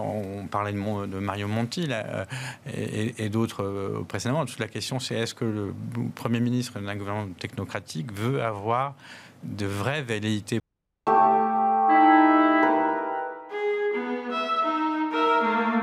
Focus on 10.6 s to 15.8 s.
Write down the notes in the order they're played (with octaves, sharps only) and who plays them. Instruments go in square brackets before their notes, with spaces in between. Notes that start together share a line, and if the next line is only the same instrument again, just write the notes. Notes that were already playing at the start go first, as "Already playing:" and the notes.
[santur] A3 G4
[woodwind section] D#4 E4
[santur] A#4 B4
[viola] G#4
B3
E5
D#4
A#4 E5
A3 A#3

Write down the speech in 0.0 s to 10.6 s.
on parlait de, Mario Monti et, et- d'autres précédemment. Toute la question, c'est est-ce que le Premier ministre d'un gouvernement technocratique veut avoir de vraies velléités